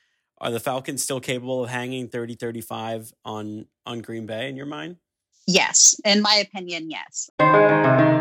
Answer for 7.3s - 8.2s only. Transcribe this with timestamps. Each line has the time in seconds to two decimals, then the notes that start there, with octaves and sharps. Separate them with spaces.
7.39 D#3 C5
7.54 G#3
7.69 D#3
7.84 C3
7.98 D#3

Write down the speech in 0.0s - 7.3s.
are the Falcons still capable of hanging 30 35 on on Green Bay in your mind? Yes, in my opinion, yes.